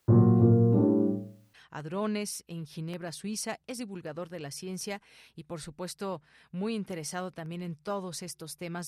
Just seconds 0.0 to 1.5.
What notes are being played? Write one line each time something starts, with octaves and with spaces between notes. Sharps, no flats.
A#2 F#3 A#3
A#2 F#3 A#3
A2 G3 D4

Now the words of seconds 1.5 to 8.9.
hadrones en Ginebra, Suiza. Es divulgador de la ciencia y, por supuesto, muy interesado también en todos estos temas.